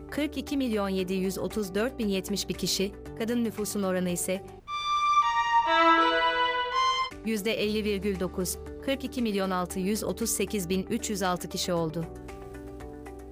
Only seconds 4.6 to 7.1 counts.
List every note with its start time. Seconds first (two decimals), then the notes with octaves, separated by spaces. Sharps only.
4.70 D6
5.24 A#5
5.66 E4
6.01 B4
6.73 C6